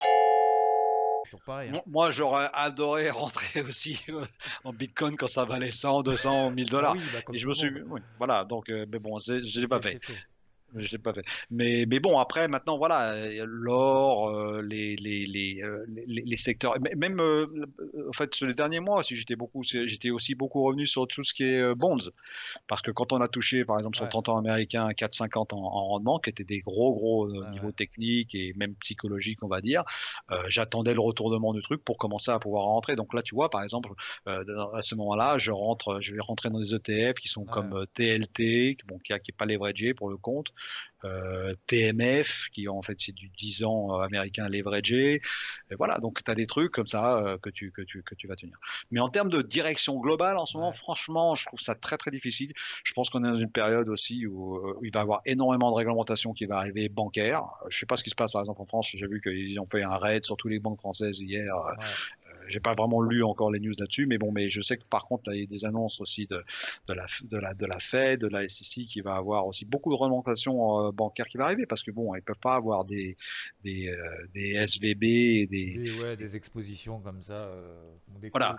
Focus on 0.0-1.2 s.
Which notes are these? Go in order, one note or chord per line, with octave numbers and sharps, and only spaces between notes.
A4 C5 C#5 F5 F#5 G#5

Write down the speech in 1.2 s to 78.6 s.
toujours pareil. Hein. Moi, j'aurais adoré rentrer aussi en Bitcoin quand ça ça valait 100, 200, 1000 dollars. Oui, bah, et je me suis, oui, voilà, donc, euh, mais bon, je l'ai pas fait. fait je l'ai pas fait. Mais, mais bon, après, maintenant, voilà, l'or, euh, les, les, les, euh, les, les, secteurs, même, euh, en fait, sur les derniers mois, si j'étais beaucoup, j'étais aussi beaucoup revenu sur tout ce qui est bonds. Parce que quand on a touché, par exemple, sur le 30 ans américain, 4,50 en, en rendement, qui étaient des gros, gros niveaux techniques et même psychologiques, on va dire, j'attendais le retournement du truc pour commencer à pouvoir rentrer. Donc là, tu vois, par exemple, à ce moment-là, je rentre, je vais rentrer dans des ETF qui sont comme TLT, bon, qui, qui est pas leveragé pour le compte, euh, TMF, qui en fait c'est du 10 ans euh, américain leveragé. Et voilà, donc tu as des trucs comme ça euh, que, tu, que, tu, que tu vas tenir. Mais en termes de direction globale, en ce moment, franchement, je trouve ça très très difficile. Je pense qu'on est dans une période aussi où, où, il va y avoir énormément de réglementation qui va arriver bancaire. Je sais pas ce qui se passe par exemple en France. J'ai vu qu'ils ont fait un raid sur tous les banques françaises hier. Ouais j'ai pas vraiment lu encore les news là-dessus, mais bon, mais je sais que par contre, il y a des annonces aussi de, de la de la de la Fed, de la SEC qui va avoir aussi beaucoup de remontation euh, bancaire qui va arriver parce que bon, ils peuvent pas avoir des des, euh, des SVB et des des, ouais, des expositions comme ça euh, on voilà.